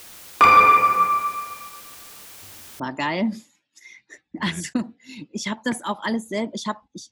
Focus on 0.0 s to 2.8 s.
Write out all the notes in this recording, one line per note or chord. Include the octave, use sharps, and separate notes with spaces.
D6 D7